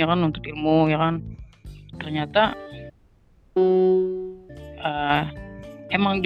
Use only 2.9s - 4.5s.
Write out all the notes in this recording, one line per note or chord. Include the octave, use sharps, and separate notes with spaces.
F#3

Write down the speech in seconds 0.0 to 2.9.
ya kan untuk ilmu ya kan. Ternyata